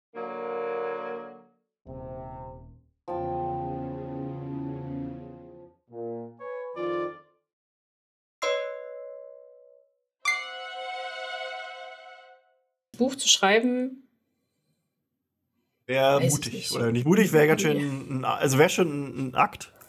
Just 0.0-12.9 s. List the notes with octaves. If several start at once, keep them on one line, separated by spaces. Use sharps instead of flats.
D3 F#3 A#3
D#1 C3
E2 C#3 F3 G5 A5
A#2
B4 C#5 G#5
F2 D#3 F4 D5
B4 C#5 D#5 C6 E6 C7
C5 E5 F#5 D6 C7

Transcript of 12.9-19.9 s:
Buch zu schreiben, Wäre mutig. nicht. Oder nicht mutig, wäre ganz schön, ein, also wäre schon ein, Akt.